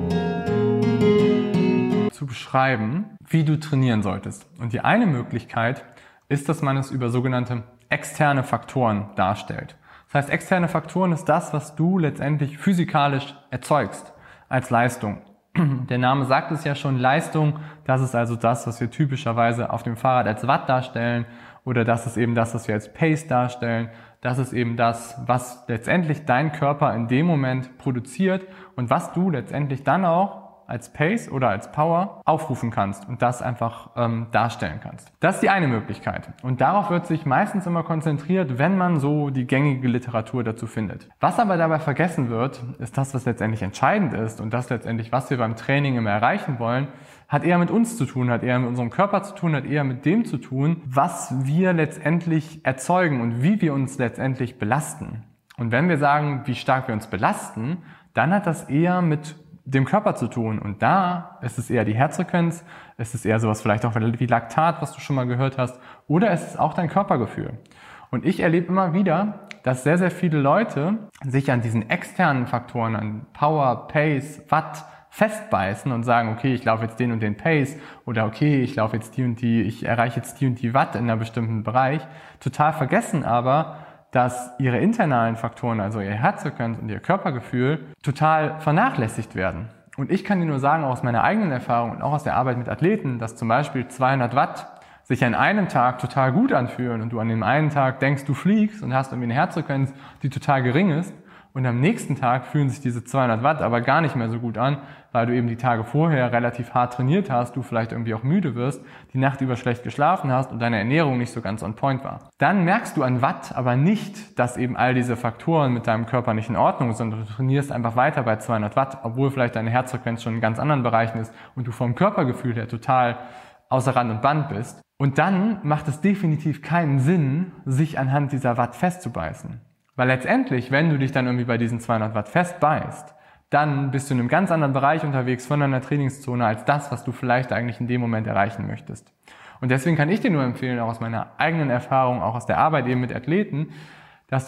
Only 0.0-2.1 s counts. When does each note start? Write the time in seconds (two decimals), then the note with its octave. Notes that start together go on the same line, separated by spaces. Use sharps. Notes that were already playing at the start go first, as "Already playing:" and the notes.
Already playing: F2 C#3 F#3 B3
0.10 A#3 A#4
0.46 A#2 G#3 B3
0.82 A#3 A#4
1.01 G#3 G#4
1.18 B2 G#3 B3
1.54 F#3 F#4
1.90 A#2 G#3 B3